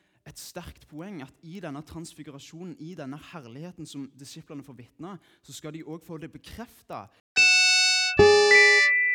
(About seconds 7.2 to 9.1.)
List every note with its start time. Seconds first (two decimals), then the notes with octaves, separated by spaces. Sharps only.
7.37 F#5 E7
8.19 G#4 D5
8.51 B6 D7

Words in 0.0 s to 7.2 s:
et sterkt poeng at i denne transfigurasjonen, i denne herligheten som disiplene får vitne, så skal de òg få det bekrefta